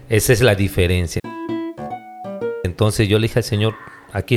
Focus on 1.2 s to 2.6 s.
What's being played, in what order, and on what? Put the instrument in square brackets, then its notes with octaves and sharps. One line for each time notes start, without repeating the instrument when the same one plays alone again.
[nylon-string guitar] E4
E4
D2
F#5
G3
A#4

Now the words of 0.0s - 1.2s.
Esa es la diferencia.